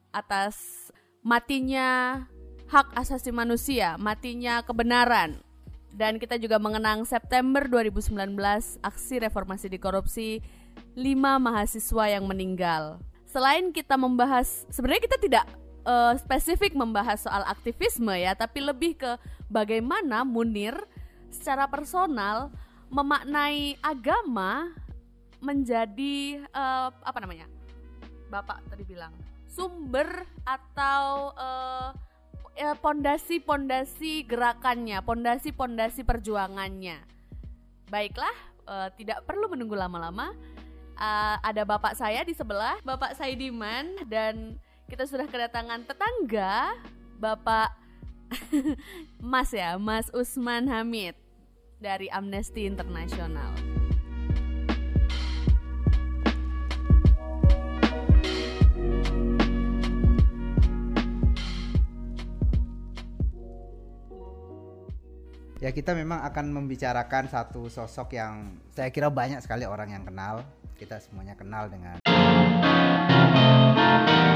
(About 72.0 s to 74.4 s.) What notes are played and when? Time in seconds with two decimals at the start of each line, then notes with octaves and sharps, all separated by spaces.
72.06 F#2 D3 F3 A#3 G#4 F5
72.63 F3 B3 C#4 D#4
73.09 C3 E3 C#4 F4 F#4 A#4
73.33 C3 A3 D#5
73.76 A3 D#4 F4
74.06 E2 G3 D#4 A#4 D#5 F#5